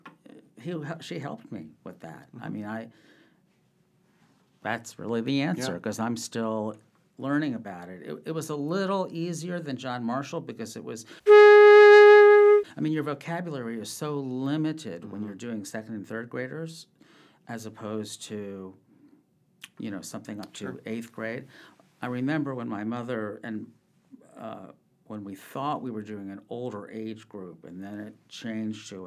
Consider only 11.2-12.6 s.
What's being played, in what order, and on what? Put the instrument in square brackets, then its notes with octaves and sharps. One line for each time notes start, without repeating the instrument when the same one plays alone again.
[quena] G#4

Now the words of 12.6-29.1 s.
I mean, your vocabulary is so limited when you're doing second and third graders, as opposed to, you know, something up to eighth grade. I remember when my mother and uh, when we thought we were doing an older age group, and then it changed to